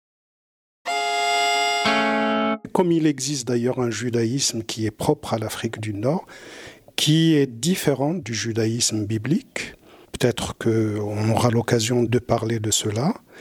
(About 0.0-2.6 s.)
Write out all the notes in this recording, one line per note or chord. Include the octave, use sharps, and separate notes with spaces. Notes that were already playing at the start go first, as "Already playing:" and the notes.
G#4 F5
A3 C#4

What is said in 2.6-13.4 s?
comme il existe d'ailleurs un judaïsme qui est propre à l'Afrique du Nord, qui est différent du judaïsme biblique. Peut-être qu'on aura l'occasion de parler de cela.